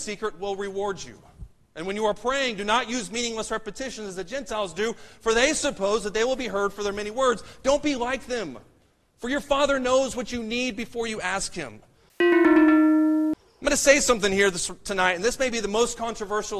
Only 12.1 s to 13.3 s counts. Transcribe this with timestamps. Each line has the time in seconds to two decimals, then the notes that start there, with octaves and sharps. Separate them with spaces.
12.20 F4
12.32 E4
12.45 D#4
12.56 D#4
12.68 D#4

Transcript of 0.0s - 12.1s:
secret will reward you. And when you are praying, do not use meaningless repetitions as the Gentiles do, for they suppose that they will be heard for their many words. Don't be like them, for your Father knows what you need before you ask Him.